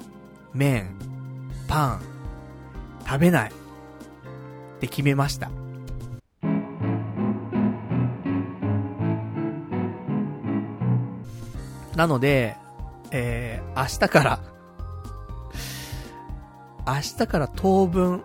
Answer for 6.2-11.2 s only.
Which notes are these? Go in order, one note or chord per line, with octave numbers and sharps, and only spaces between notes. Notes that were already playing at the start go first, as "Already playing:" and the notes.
E3 G#3 C#4 E4
A2 F#3 C#4 E4
A2 G#3 B3 F#4
A2 G#3 B3 F#4
E2 B2 F#3 C#4
G#2 F#3 C#4
G#2 G#3 D4
A2 E3 A3 E4
D3 A3 E4
G#2 F#3 B3 F#4
D3 G#3 B3
A2 G#3 C#4 E4
B2 F#3 A3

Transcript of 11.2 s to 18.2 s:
なので、えー、明日から明日から当分、